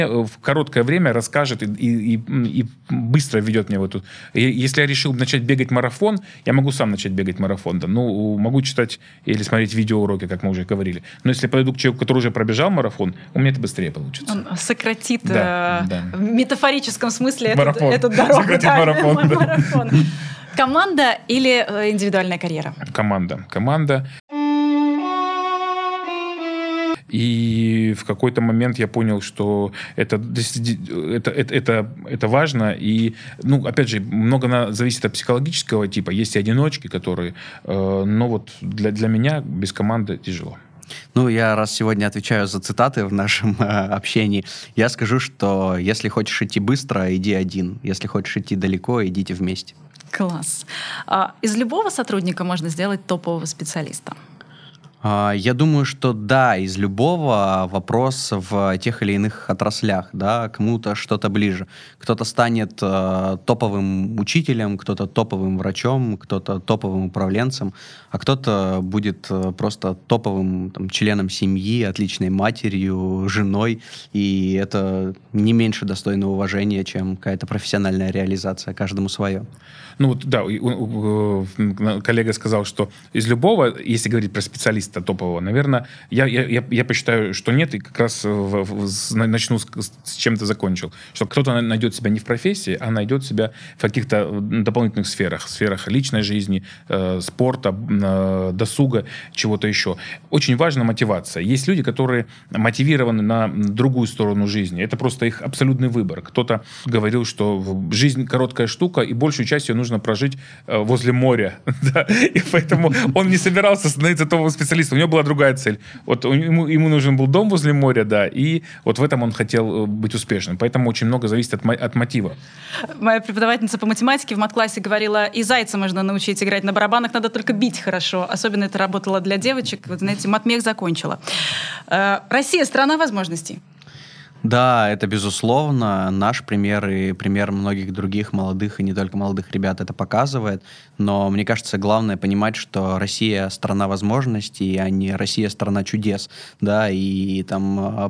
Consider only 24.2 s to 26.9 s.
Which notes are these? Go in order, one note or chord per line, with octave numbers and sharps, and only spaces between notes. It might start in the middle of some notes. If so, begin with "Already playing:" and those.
D4
F#4
F4
E4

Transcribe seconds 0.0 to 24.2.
э, в короткое время расскажет и, и, и, и быстро ведет меня в эту... И если я решил начать бегать марафон, я могу сам начать бегать марафон, да, ну, могу читать или смотреть видеоуроки, как мы уже говорили. Но если я подойду к человеку, который уже пробежал марафон, у меня это быстрее получится. Он сократит да, э, да. в метафорическом смысле марафон марафон. эту дорогу. Да, марафон, да. марафон. Команда или э, индивидуальная карьера? команда. Команда.